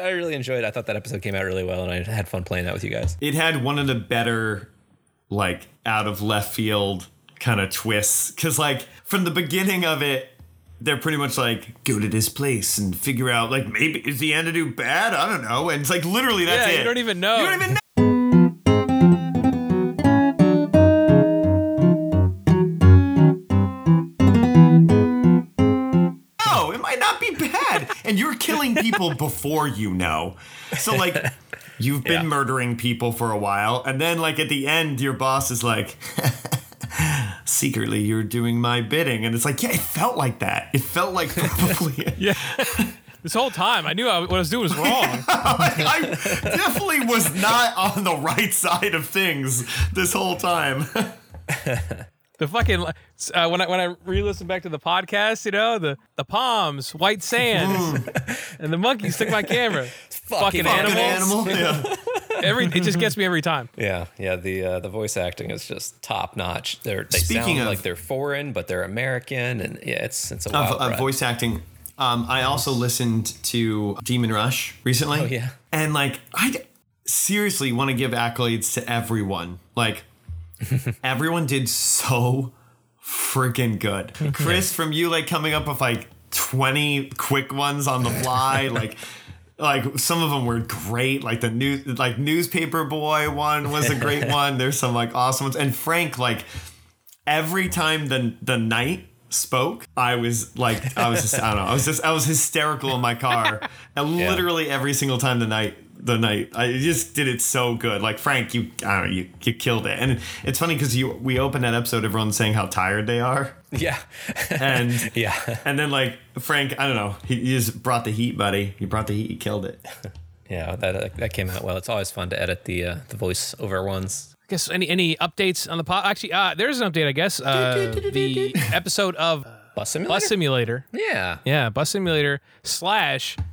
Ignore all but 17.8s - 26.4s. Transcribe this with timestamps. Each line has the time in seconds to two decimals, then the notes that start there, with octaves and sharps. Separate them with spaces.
17.97 G#2 B3
18.32 F3
18.66 G#2 C4
18.89 C4
19.01 F3
19.12 C4
19.35 A2 B3
19.44 C4
19.53 B3
19.70 F#3
19.99 D4
20.04 A2 C#4
20.39 F#3 D4
20.73 F#2 D#4
21.08 C#3 F3
21.43 F#2
21.77 C#3 F3
22.12 F#2
22.47 D#3
22.50 F#3
22.81 F#2 C#4
23.16 D#3 F#3
23.50 G2 C4
23.86 E3
24.20 G2 C4
24.27 B3
24.34 A#3
24.43 B3
24.55 E3
24.89 G#2 B3
25.24 F3
25.59 G#2 C4
25.93 F3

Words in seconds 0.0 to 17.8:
I really enjoyed it. I thought that episode came out really well, and I had fun playing that with you guys. It had one of the better, like, out of left field kind of twists. Cause, like, from the beginning of it, they're pretty much like, go to this place and figure out, like, maybe is the antidote bad? I don't know. And it's like, literally, that's Yeah, it. you don't even know. You don't even